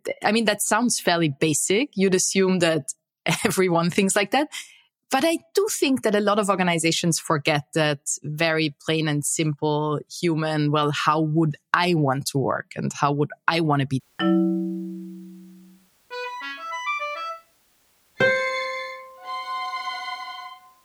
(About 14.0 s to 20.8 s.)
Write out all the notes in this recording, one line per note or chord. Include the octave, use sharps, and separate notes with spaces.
F#3 E4 D5
B4
B5
C#4
E5
B5
D6
D5
E5
C5 A6 C7 C#7
F#5 C6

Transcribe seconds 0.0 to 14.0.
I mean, that sounds fairly basic. You'd assume that everyone thinks like that. But I do think that a lot of organizations forget that very plain and simple human, well, how would I want to work and how would I want to be